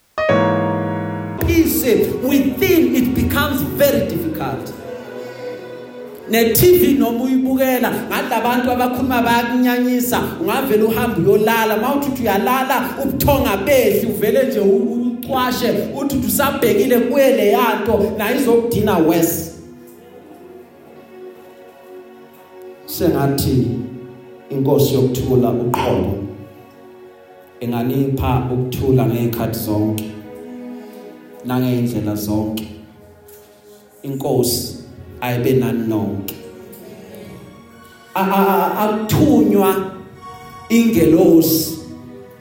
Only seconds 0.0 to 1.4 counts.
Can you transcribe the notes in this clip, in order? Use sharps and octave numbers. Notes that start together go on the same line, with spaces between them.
D#5
G#2 E3 A#3 C#5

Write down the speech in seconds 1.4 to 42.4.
peace within it becomes very difficult. Ne TV noma uyibukela ngalabantu abakhuluma bayakunyanyisa ungavela uhamba uyolala. Mawuthi uyalala ubuthonga behli uvele nje ucwashe uthi usabhekile kuye le yanto na izokudina west sengathi inkosi yokuthula uqobo enganipha ukuthula ngezikhathi zonke nangeindlela zonke. Inkosi ayibe nani nonke akuthunywa ingelosi